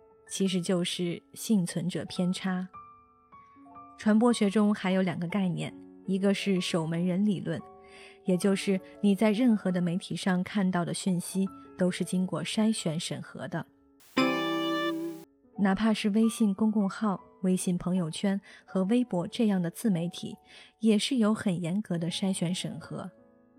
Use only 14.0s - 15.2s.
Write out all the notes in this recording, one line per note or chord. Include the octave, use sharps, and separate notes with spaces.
E3 G3 C4 E4 D5 D#7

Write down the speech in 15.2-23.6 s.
哪怕是微信公共号、微信朋友圈和微博这样的自媒体，也是有很严格的筛选审核。